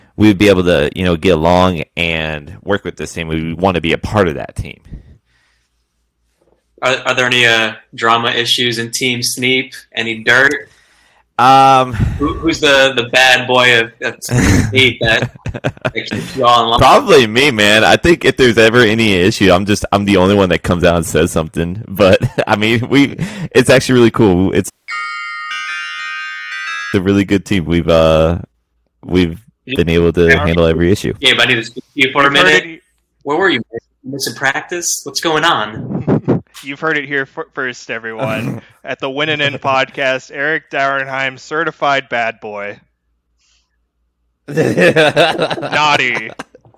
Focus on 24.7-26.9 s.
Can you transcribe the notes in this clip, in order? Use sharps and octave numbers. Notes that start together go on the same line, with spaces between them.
D#6 F6 A#6 C7 C#7
F#6 G6 C#7 D7 F7 F#7
F6 G6 A6 D7 D#7
A#6
G6 B6 D7
E6 G#6 D7 E7